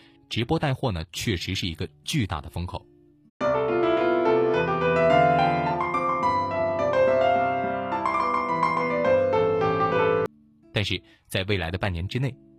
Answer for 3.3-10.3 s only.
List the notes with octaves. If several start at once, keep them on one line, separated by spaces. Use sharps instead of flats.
C2 D5
A4
C2 F4
E4
B3 F4
C3 A4
E2 B4
G4
E2 B4
E5
D3 F5
F3 G5
F3 A5
C6
C4 D6
C6
G2 B5
F3 E5
C3 D5
C5
C2 E5
F5
C2
G3
E4 A5
C6
D6
B3 C6
C6
E3 B5
C6
B3 C6
D5
G2 C5
A1 A4
A1 G4
G4
G2 B4
A4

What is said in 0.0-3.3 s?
直播带货呢，确实是一个巨大的风口，